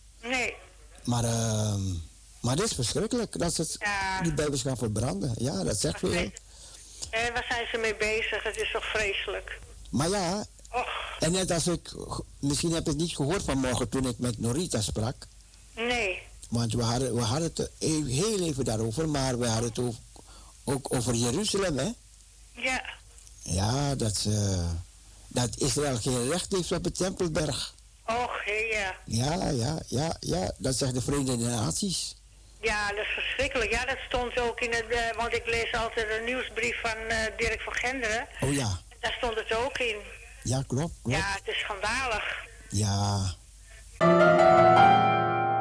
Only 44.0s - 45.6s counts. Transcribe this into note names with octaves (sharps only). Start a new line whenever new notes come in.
F3 D5 E5
D#5 F5
F3
E5 F#5
A#2
E5 F#5
G#3 F5 G5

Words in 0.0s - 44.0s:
Nee. Maar, ehm maar het is verschrikkelijk dat ze het, Ja. die Bijbels gaan verbranden. Ja, dat zegt. Nee. En waar zijn ze mee bezig? Het is toch vreselijk. Maar ja, Och, en net als ik, misschien heb je het niet gehoord vanmorgen toen ik met Norita sprak. nee. Want we hadden, we hadden het e- heel even daarover, maar we hadden het ook, ook over Jeruzalem, hè? Ja. Ja, dat, ze, dat Israël geen recht heeft op de Tempelberg. Och, ja. Ja, ja, ja, ja, dat zegt de Verenigde Naties. Ja, dat is verschrikkelijk. Ja, dat stond ook in het... eh, want ik lees altijd een nieuwsbrief van eh, Dirk van Genderen. Oh ja, Daar stond het ook in. ja, klopt, klopt. Ja, het is schandalig. Ja.